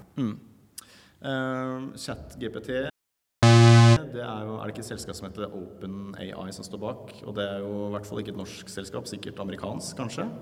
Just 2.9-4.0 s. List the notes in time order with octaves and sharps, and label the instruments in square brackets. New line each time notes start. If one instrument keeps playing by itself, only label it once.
[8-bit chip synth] A#2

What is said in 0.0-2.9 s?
Mm. Uh, ChatGPT